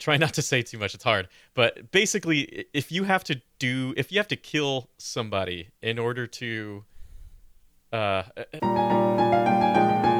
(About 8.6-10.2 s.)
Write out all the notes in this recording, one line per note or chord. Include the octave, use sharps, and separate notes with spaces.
A#2 G3 A#5
G#5
A#2 G3 A#5
A#2 G3 G#5
F5
A#2 G3 G5
G#5
A#2 F3 G#3 G5
G5
A#2 G#5